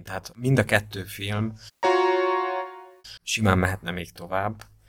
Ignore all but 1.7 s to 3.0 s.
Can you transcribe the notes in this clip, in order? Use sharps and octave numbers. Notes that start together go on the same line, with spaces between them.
F4 F#4 C#5 A#5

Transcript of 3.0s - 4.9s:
simán mehetne még tovább,